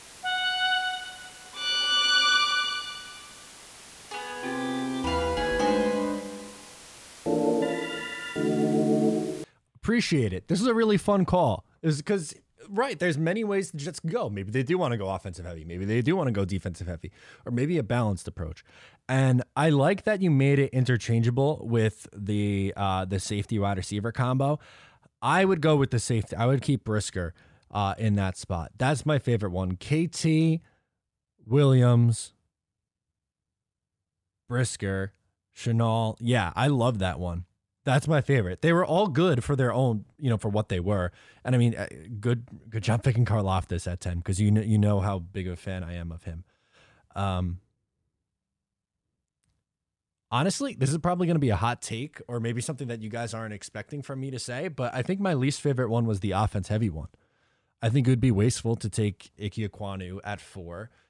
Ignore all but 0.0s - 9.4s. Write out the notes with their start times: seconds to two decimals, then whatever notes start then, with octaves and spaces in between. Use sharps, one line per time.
0.23 F#5
1.57 D6 F#6
4.11 B3 G#4
4.43 C3 F4 G4
5.04 D#2 E3 B4 F5 B5
5.37 G1 D#2 G#4
5.59 D2 G#3 C5 D#5 G#5
5.93 G2
7.26 E3 A#3 C#4 D4 F4 A4
7.62 B5 F6 A6
8.36 D3 E3 A3 D#4 F#4